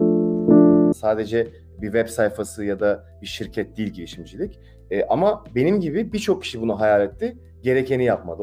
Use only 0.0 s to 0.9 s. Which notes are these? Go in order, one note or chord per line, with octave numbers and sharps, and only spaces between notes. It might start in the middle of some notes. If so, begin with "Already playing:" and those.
Already playing: F3 A3 D4
F3 A3 D4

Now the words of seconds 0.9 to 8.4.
Sadece bir web sayfası ya da bir şirket değil girişimcilik. E, ama benim gibi birçok kişi bunu hayal etti. Gerekeni yapmadı.